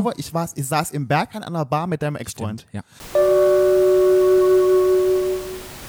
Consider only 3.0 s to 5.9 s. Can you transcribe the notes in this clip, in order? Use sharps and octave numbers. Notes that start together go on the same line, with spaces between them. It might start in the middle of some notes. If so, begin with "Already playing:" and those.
F#4 D5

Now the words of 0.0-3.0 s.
wo ich war? Ich saß im Berghain an einer Bar mit deinem Ex-Freund. Ja.